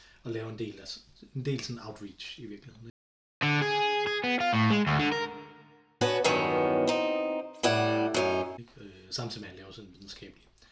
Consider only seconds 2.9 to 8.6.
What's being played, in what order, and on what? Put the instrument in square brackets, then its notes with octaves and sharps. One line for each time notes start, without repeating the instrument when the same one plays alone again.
[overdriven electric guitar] D3
G#4
G#4
B3
F4
A2
G#3
D2
D3
A#4
[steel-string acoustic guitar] B3 C#4 D4 F#4 B4
E2 G2 D#3 F#3 B3 C#4
C4 D#4
A2 G3 E4 D5 F#5
F#2 C#4 D#4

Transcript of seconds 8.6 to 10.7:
Ikke? Øh, samtidig med, at han laver sådan videnskabelige